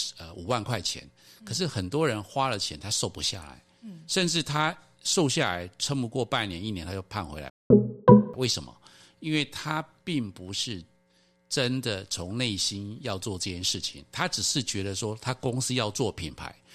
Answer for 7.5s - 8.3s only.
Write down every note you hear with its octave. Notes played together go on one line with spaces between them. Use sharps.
B2 G#3
B2 G#3 B4